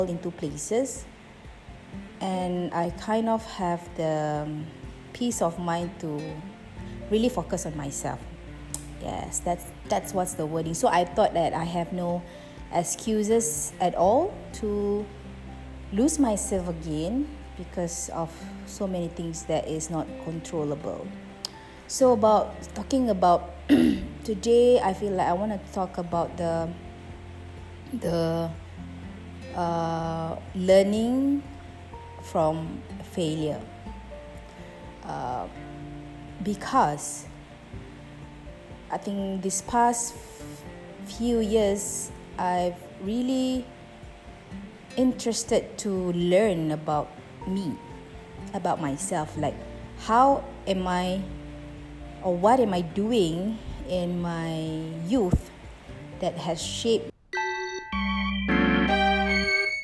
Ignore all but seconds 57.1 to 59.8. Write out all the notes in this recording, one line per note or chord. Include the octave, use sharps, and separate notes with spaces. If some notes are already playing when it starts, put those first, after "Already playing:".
F#4 A5 G6 B6
C2 G3 C#6
F3 A3 B3 C#4 D4 C7
G4 D#5 G5
C#7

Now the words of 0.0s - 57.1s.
into places. And i kind of have the um, peace of mind to really focus on myself yes that's that's what's the wording so i thought that i have no excuses at all to lose myself again because of so many things that is not controllable. So about talking about today, I feel like I want to talk about the the uh, learning from failure uh, because I think this past few years I've really interested to learn about me about myself like how am I or what am I doing in my youth that has shaped